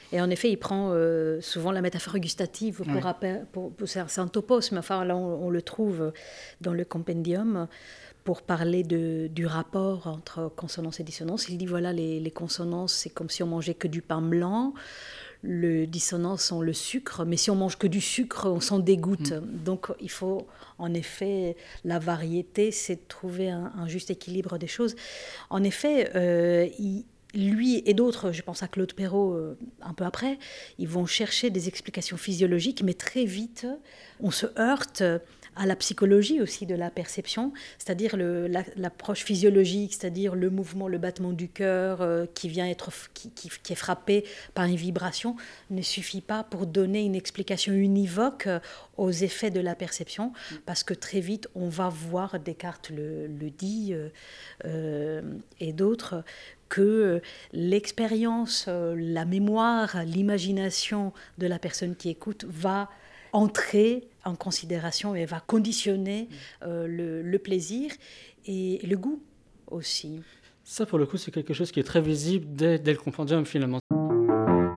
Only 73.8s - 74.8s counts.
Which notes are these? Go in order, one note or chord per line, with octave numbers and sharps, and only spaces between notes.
D#3
A#2
A2
F2